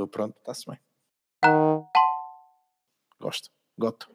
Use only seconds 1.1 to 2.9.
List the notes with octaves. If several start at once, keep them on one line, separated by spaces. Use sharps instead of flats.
D#3 F#5 A#5 F#6
F#5 A5 C6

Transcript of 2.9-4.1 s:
Gosto, gosto.